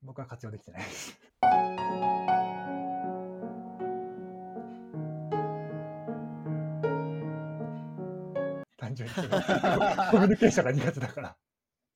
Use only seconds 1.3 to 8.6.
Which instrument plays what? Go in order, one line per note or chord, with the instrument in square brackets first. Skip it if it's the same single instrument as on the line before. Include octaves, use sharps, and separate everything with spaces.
[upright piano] F#5
F#3 G#5
A#5
F#3
G#5
F#3 F#5
C#4
F#3
A#3
A#3 F#4
F#3
A#3
D#3
D#3 G#4
D#3
A#3
D#3
C#4 A#4
D#3
A#3
F#3
C#4 C#5